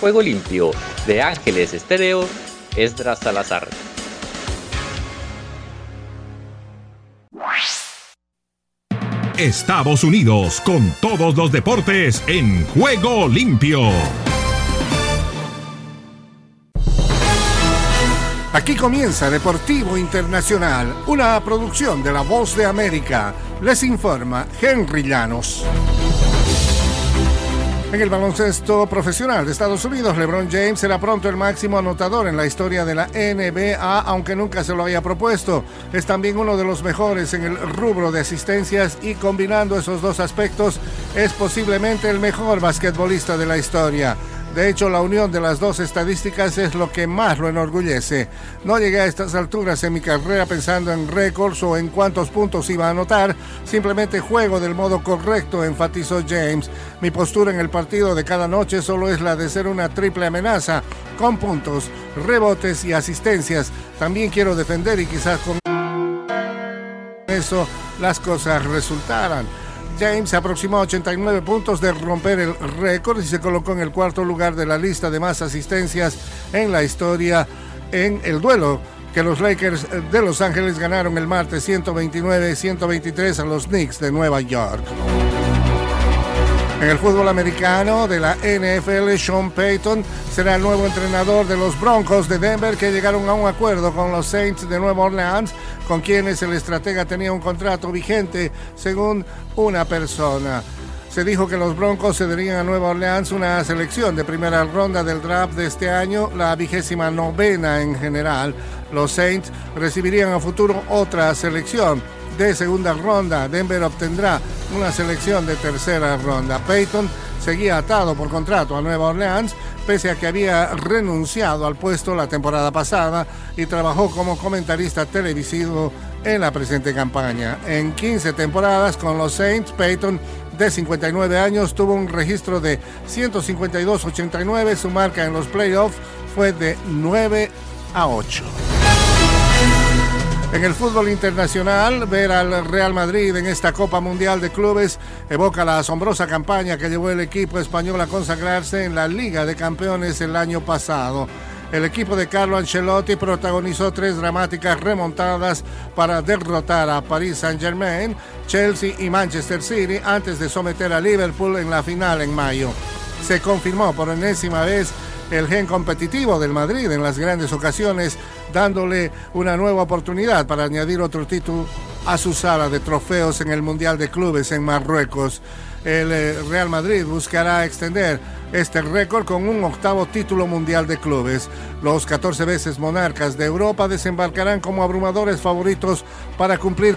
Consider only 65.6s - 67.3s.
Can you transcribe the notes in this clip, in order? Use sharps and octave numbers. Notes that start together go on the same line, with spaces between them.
E3 B3 F4
G3 A#3 E5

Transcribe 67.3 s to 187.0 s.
eso las cosas resultaran. James se aproximó a 89 puntos de romper el récord y se colocó en el cuarto lugar de la lista de más asistencias en la historia en el duelo que los Lakers de Los Ángeles ganaron el martes 129-123 a los Knicks de Nueva York. En el fútbol americano de la NFL, Sean Payton será el nuevo entrenador de los Broncos de Denver que llegaron a un acuerdo con los Saints de Nueva Orleans, con quienes el estratega tenía un contrato vigente, según una persona. Se dijo que los Broncos cederían a Nueva Orleans una selección de primera ronda del draft de este año, la vigésima novena en general. Los Saints recibirían a futuro otra selección de segunda ronda. Denver obtendrá una selección de tercera ronda. Peyton seguía atado por contrato a Nueva Orleans, pese a que había renunciado al puesto la temporada pasada y trabajó como comentarista televisivo en la presente campaña. En 15 temporadas con los Saints, Peyton, de 59 años, tuvo un registro de 152-89. Su marca en los playoffs fue de 9 a 8. En el fútbol internacional, ver al Real Madrid en esta Copa Mundial de Clubes evoca la asombrosa campaña que llevó el equipo español a consagrarse en la Liga de Campeones el año pasado. El equipo de Carlo Ancelotti protagonizó tres dramáticas remontadas para derrotar a Paris Saint-Germain, Chelsea y Manchester City antes de someter a Liverpool en la final en mayo. Se confirmó por enésima vez el gen competitivo del Madrid en las grandes ocasiones, dándole una nueva oportunidad para añadir otro título a su sala de trofeos en el Mundial de Clubes en Marruecos. El eh, Real Madrid buscará extender este récord con un octavo título mundial de clubes. Los 14 veces monarcas de Europa desembarcarán como abrumadores favoritos para cumplir